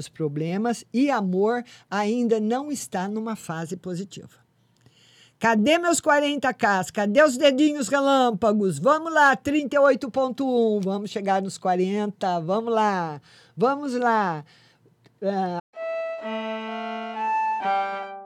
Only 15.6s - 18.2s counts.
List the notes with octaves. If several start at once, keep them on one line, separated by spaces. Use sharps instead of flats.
E5
A3 E5
F5
A5
G3 G5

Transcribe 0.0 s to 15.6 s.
os problemas e amor ainda não está numa fase positiva. Cadê meus 40K? Cadê os dedinhos relâmpagos? Vamos lá, 38.1. Vamos chegar nos 40. Vamos lá. Vamos lá. Uh,